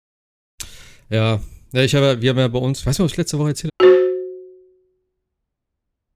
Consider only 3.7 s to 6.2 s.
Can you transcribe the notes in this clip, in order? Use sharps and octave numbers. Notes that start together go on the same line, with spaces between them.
F#4 C5